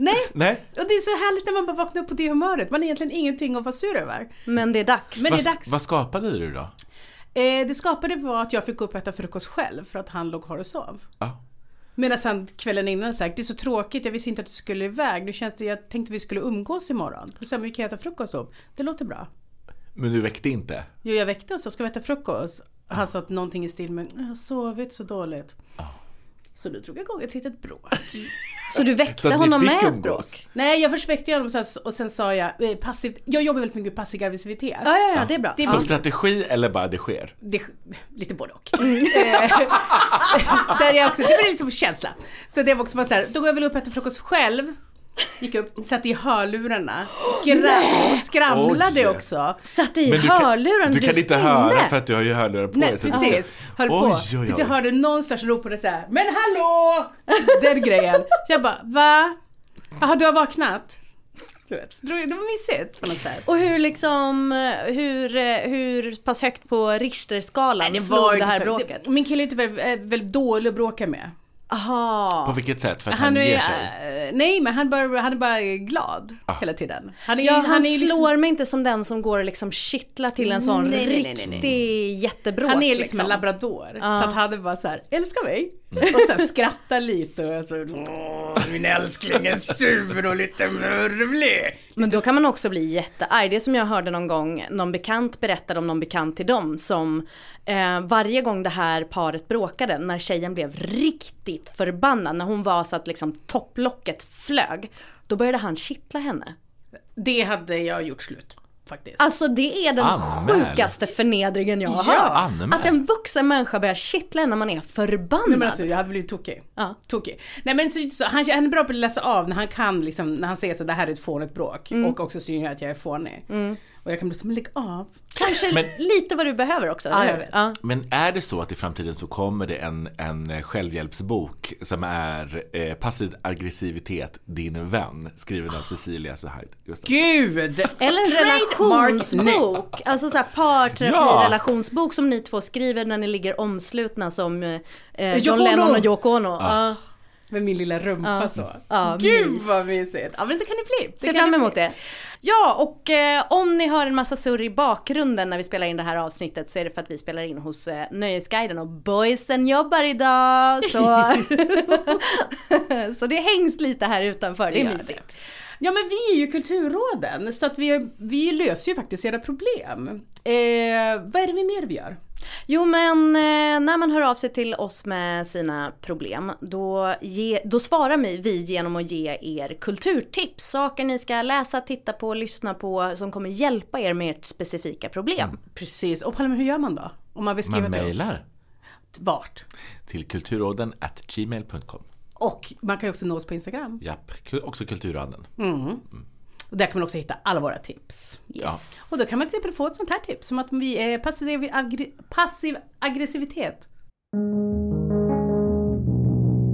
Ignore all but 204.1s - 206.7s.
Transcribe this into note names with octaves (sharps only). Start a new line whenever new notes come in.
G#3
G#3
D#2
D#3
G#3
C#4
G#3
D#2
B1
B1
B1
B1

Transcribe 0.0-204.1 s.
Nej. Nej. Och det är så härligt när man bara vaknar upp på det humöret. Man har egentligen ingenting att vara sur över. men det är dags. Men det är Vad- dags. Vad skapade du då? Eh, det skapade var att jag fick gå upp och äta frukost själv för att han låg kvar och sov. Ja. Medan han kvällen innan sagt, det är så tråkigt, jag visste inte att du skulle iväg. Nu känns det, jag tänkte vi skulle umgås imorgon. Jag, men vi kan äta frukost ihop. Det låter bra. Men du väckte inte? Jo, jag väckte oss och ska vi äta frukost? Han sa att någonting i stil med, jag har sovit så dåligt. Så då drog jag igång ett litet bråk. Så du väckte Så honom med ett bråk? Nej, jag först väckte honom så och sen sa jag eh, passivt, jag jobbar väldigt mycket med passiv aggressivitet. Ja, ja, ja, det är bra. Det är Som Ja. strategi eller bara det sker? Det, lite både och. Eh, Där är också, det var liksom känsla. Så det var också bara så här, då går jag väl upp och äter frukost själv. Gick upp, satte i hörlurarna, skra- skramlade Oj. också. Satte i Men du kan, du kan inte höra för att du har ju hörlurar på Nej dig. så- precis, höll Oj, på. oj, oj. Tills jag hörde någonstans ropade så här, Men hallå! Den grejen. Jag bara, va? Jaha, du har vaknat? Du vet, så det var mysigt på något sätt. Och hur liksom, hur, eh, hur pass högt på Richterskalan slog det här så- bråket? det- Min kille är inte väldigt, väldigt dålig att bråka med. Aha. På vilket sätt? För att han, Han ger är, sig? äh, nej men han, bara, han är bara glad Ah. hela tiden. Han är, Ja, han, är liksom- slår mig inte som den som går och liksom kittlar till en sån Nej, nej, nej, nej, riktig nej. jättebråk. Han är liksom en labrador. Ja. Så att han är bara så här, älskar mig. Och så här, skrattar lite och så, åh min älskling är sur och lite murvlig. Men då kan man också bli jättearg. Det som jag hörde någon gång, någon bekant berättade om någon bekant till dem som eh, varje gång det här paret bråkade, när tjejen blev riktigt förbannad, när hon var så att liksom topplocket flög, då började han kittla henne. Det hade jag gjort slut faktiskt. Alltså det är den Anmäl. sjukaste förnedringen jag har Ja, anmäl. Att en vuxen människa börjar kittla när man är förbannad. Nej, men alltså, jag hade blivit tokig. Ja. tokig. Nej men så, så, han, han är bra på att läsa av när han kan liksom, när han säger så det här är ett fånigt bråk. Mm. Och också synger att jag är fånig. Och jag kan bli som, lägg av. Kanske Men- lite vad du behöver också. Ja, eller jag hur? vet. Ja. Men är det så att i framtiden så kommer det en, en självhjälpsbok som är eh, passiv aggressivitet, din vän, skriven av Cecilia Suhaid? Gud! Eller en relationsbok. Alltså såhär parterapi-relationsbok som ni två skriver när ni ligger omslutna som eh, eh, John. Lennon och Yoko Ono. Ja. Med min lilla rumpa Ja. så. Ja, Gud mys. vad mysigt. Ja men så kan det bli. Det Ser kan fram det emot bli. det. Ja, och eh, om ni hör en massa surr i bakgrunden när vi spelar in det här avsnittet så är det för att vi spelar in hos eh, Nöjesguiden och boysen jobbar idag. Så, så det hängs lite här utanför, det är gör mysigt. Ja men vi är ju Kulturråden så att vi, vi löser ju faktiskt era problem. Eh, vad är det vi mer vi gör? Jo men eh, när man hör av sig till oss med sina problem då, ge, då svarar vi, vi genom att ge er kulturtips. Saker ni ska läsa, titta på, lyssna på som kommer hjälpa er med ert specifika problem. Precis, och Palme hur gör man då? Om man vill skriva Man till oss? mejlar Vart? till kulturråden at gmail.com. Och man kan ju också nå oss på Instagram. Japp, också Kulturråden. Och där kan man också hitta alla våra tips. Yes. Och då kan man till exempel få ett sånt här tips som att vi är passiv, aggre- passiv aggressivitet.